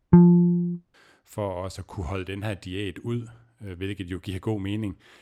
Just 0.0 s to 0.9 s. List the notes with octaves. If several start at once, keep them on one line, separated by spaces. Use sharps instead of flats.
F3